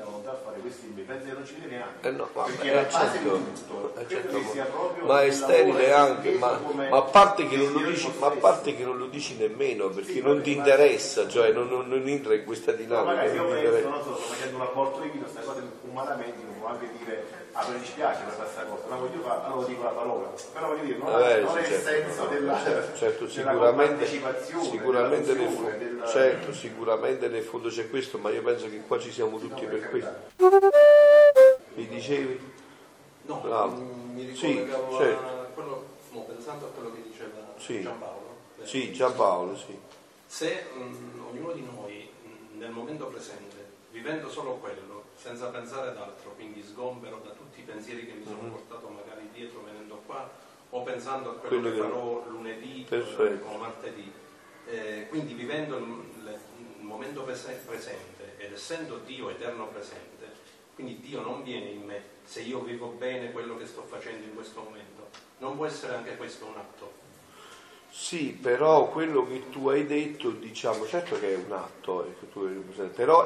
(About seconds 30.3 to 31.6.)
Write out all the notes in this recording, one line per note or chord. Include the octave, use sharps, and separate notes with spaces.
F#4
G4
G4
D5
C5